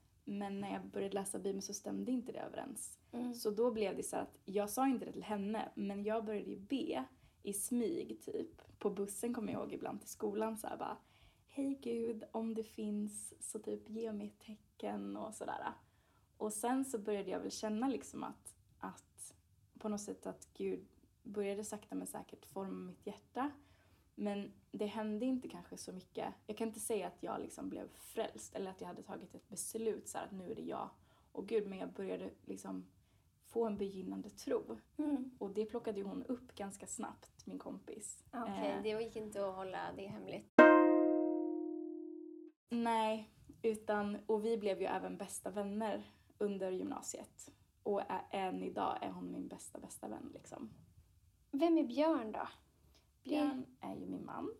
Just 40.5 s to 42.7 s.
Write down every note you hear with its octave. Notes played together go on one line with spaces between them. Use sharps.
D#4 F4 C5 D#5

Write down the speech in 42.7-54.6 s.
Nej, utan, och vi blev ju även bästa vänner under gymnasiet. Och ä- än idag är hon min bästa, bästa vän liksom. Vem är Björn då? Björn är ju min man.